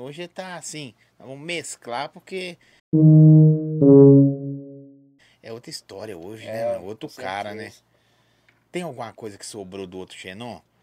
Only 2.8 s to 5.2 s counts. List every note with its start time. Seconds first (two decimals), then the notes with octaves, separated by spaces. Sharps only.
2.94 D#3
3.81 C#3